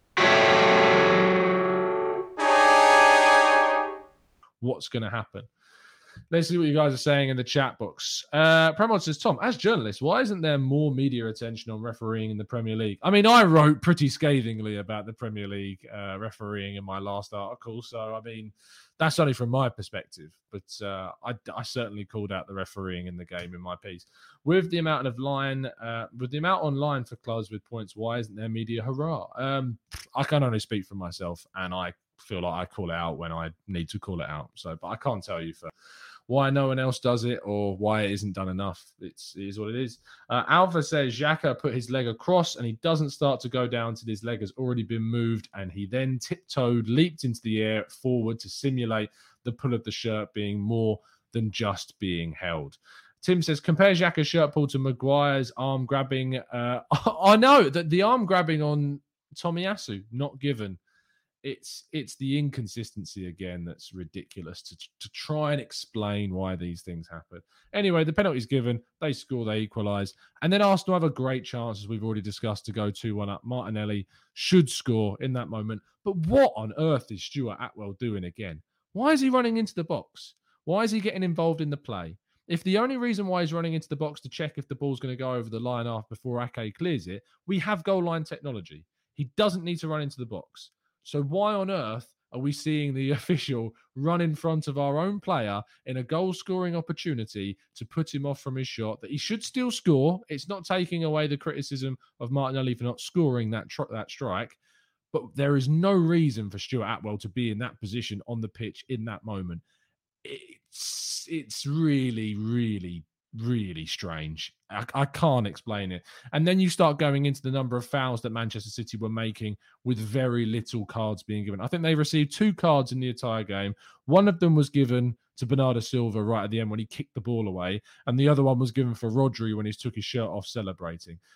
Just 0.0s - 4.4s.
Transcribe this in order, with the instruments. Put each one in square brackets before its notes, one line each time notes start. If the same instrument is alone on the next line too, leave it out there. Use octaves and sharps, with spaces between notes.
[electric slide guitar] F#4 G4 A4 C#5 E5
[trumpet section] D4 D#4 G4 G#4 C#5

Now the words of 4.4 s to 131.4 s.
what's going to happen. Let's see what you guys are saying in the chat box. Uh, Premod says, Tom, as journalists, why isn't there more media attention on refereeing in the Premier League? I mean, I wrote pretty scathingly about the Premier League uh, refereeing in my last article. So, I mean, that's only from my perspective. But uh, I, I, certainly called out the refereeing in the game in my piece. With the amount of line, uh, with the amount online for clubs with points, why isn't there media hurrah? Um, I can only speak for myself, and I feel like I call it out when I need to call it out. So, but I can't tell you for why no one else does it or why it isn't done enough. It's, it is what it is. Uh, Alpha says Xhaka put his leg across and he doesn't start to go down till his leg has already been moved. And he then tiptoed, leaped into the air forward to simulate the pull of the shirt being more than just being held. Tim says, compare Xhaka's shirt pull to Maguire's arm grabbing. Uh, I know that the arm grabbing on Tomiyasu, not given it's it's the inconsistency again that's ridiculous to to try and explain why these things happen. Anyway, the penalty's given, they score, they equalise, and then Arsenal have a great chance, as we've already discussed, to go two one up. Martinelli should score in that moment, but what on earth is Stuart Atwell doing again? Why is he running into the box? Why is he getting involved in the play? If the only reason why he's running into the box to check if the ball's going to go over the line after before Ake clears it, we have goal line technology. He doesn't need to run into the box. So why on earth are we seeing the official run in front of our own player in a goal scoring opportunity to put him off from his shot that he should still score? It's not taking away the criticism of Martinelli for not scoring that tr- that strike, but there is no reason for Stuart Atwell to be in that position on the pitch in that moment. It's it's really really really strange. I, I, can't explain it. And then you start going into the number of fouls that Manchester City were making with very little cards being given. I think they received two cards in the entire game. One of them was given to Bernardo Silva right at the end when he kicked the ball away, and the other one was given for Rodri when he took his shirt off celebrating.